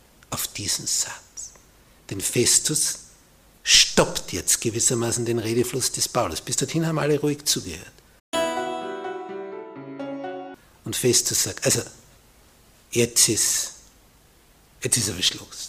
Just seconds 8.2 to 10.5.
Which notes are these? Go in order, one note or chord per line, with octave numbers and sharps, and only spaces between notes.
B3 E4
F#4
G3
F#4
G3
A4
C#3
C#4
F#4